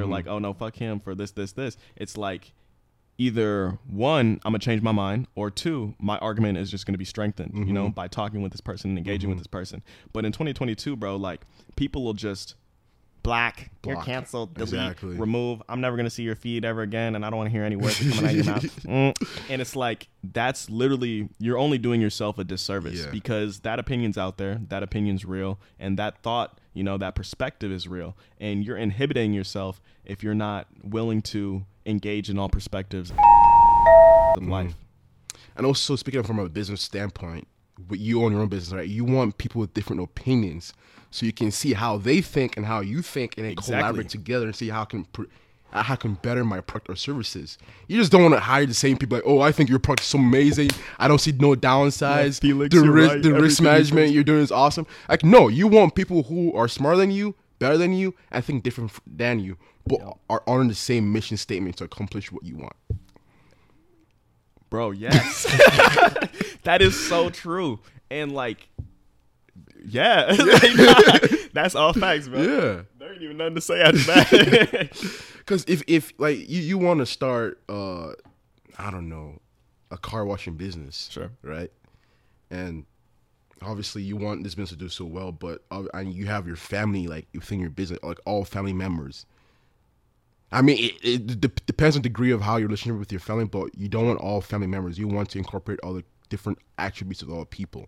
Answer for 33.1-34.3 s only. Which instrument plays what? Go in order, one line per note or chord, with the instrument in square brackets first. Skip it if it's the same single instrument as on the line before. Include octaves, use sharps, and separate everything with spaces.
[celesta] G#5
A#5
A#5
E5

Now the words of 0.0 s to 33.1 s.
they're Mm-hmm. like, oh no, fuck him for this, this, this. It's like either one, I'm gonna change my mind, or two, my argument is just gonna be strengthened, you Mm-hmm. know, by talking with this person and engaging with this person. But in 2022, bro, like people will just black, you're canceled, delete, Exactly. remove. I'm never gonna see your feed ever again, and I don't want to hear any words coming out of your mouth. Mm. And it's like that's literally you're only doing yourself a disservice Yeah. because that opinion's out there, that opinion's real, and that thought, you know, that perspective is real, and you're inhibiting yourself if you're not willing to engage in all perspectives